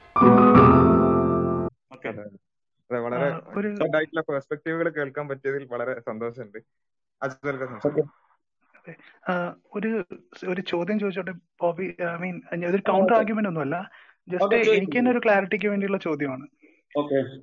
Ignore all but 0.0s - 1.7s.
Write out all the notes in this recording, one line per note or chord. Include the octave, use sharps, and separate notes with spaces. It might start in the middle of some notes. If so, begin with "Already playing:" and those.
D6
B2 G#3 B3 B5 C#6
C#6 D#6
F2 C3 F3 A3 D6 E6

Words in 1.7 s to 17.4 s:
ഓക്കെ അതെ അതെ. അതെ വളരെ പെർസ്പെക്റ്റീവുകൾ കേൾക്കാൻ പറ്റിയതിൽ വളരെ സന്തോഷമുണ്ട്. ആ, ഒരു ഒരു ചോദ്യം ചോദിച്ചോട്ടെ ബോബി ഐ മീൻ ഒരു കൗണ്ടർ ആർഗ്യുമെന്റ് ഒന്നുമല്ല ജസ്റ്റ് എനിക്ക് തന്നെ ഒരു ക്ലാരിറ്റിക്ക് വേണ്ടിയുള്ള ചോദ്യമാണ്.